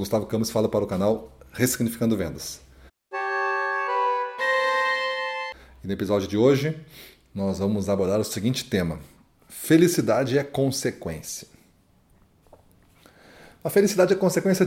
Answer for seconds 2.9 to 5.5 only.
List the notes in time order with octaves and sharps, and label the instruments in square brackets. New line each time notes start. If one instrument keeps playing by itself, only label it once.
[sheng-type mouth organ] G4 C#5 A5
B4 B5
[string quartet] C5 A#6 [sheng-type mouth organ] A5 C6